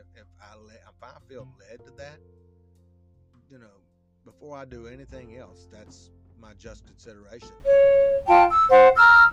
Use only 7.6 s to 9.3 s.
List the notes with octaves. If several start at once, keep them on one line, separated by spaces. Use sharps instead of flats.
C#5
F4 G5 A5
E6
C5 F#5
A#5 E6 F6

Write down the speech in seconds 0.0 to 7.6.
if, if I if I feel led to that, you know, before I do anything else, that's my just consideration.